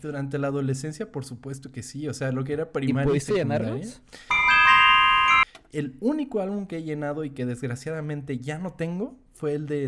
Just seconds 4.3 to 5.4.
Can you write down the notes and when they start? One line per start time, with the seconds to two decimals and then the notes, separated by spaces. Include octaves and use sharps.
4.31 B5 D#6 C7 D7
4.48 B5 G6 G#6 E7 G7
4.66 C6 G6 A#6 C7 F7 G7
5.28 E6 C7 D7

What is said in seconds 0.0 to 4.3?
Durante la adolescencia, por supuesto que sí. O sea, lo que era primaria. ¿Y pudiste llenarlos?